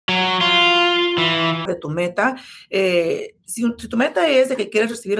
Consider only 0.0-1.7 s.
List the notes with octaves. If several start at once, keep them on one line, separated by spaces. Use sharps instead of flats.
F#3
F4
E3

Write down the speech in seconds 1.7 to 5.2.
de tu meta. Eh, si, tu meta es de que quieres recibir